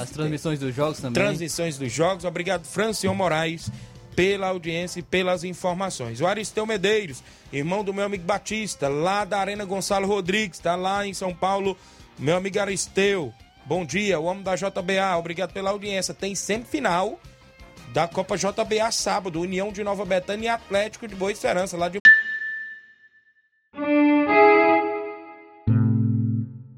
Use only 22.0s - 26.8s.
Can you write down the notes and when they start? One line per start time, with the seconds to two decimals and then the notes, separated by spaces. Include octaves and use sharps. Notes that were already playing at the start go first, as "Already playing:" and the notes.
22.05 A6
23.78 D4
24.28 E4 G#4
25.67 A2 C3